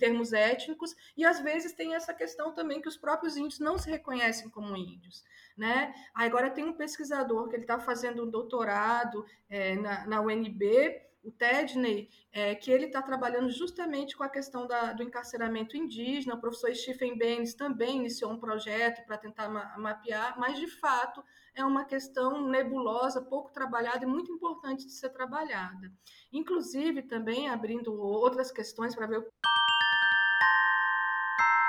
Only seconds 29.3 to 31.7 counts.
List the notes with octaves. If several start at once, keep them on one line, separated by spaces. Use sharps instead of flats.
A#5 D6 G6 G7
G7
F7
A6
A6
G6
A6
A5 C6 G6 A#6
A#5 E6 G6 C7